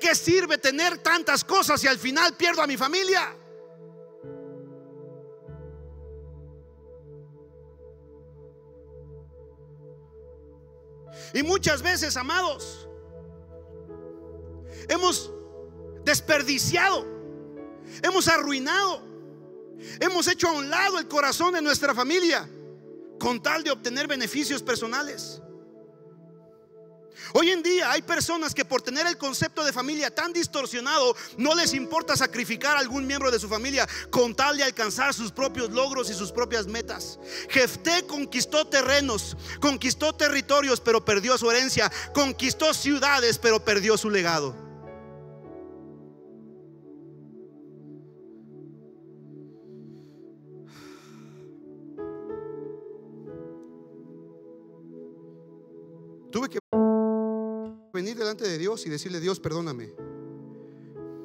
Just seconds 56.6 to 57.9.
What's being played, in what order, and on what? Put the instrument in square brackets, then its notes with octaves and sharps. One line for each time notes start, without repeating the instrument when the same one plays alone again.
[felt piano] A3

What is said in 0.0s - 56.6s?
qué sirve tener tantas cosas y al final pierdo a mi familia? Y muchas veces, amados, hemos desperdiciado, hemos arruinado, hemos hecho a un lado el corazón de nuestra familia con tal de obtener beneficios personales. Hoy en día hay personas que por tener el concepto de familia tan distorsionado no les importa sacrificar a algún miembro de su familia con tal de alcanzar sus propios logros y sus propias metas. Jefté conquistó terrenos, conquistó territorios pero perdió su herencia, conquistó ciudades pero perdió su legado. Que